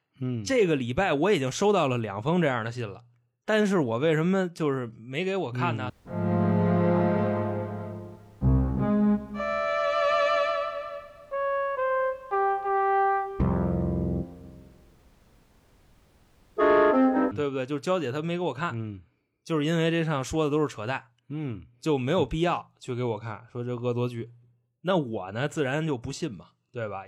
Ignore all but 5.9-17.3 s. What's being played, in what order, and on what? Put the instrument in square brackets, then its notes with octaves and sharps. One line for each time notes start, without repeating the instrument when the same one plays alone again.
[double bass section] G#2 F3 G#3 A3
C2
G#3
[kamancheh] D5 E5
[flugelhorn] C#5
C5
G4
G4
[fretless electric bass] C2 F2
[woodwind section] G#3 A3 D4 F4 F#4 G#4
C4
G2 C4 D#4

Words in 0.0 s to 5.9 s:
嗯，这个礼拜我已经收到了两封这样的信了，但是我为什么就是没给我看呢？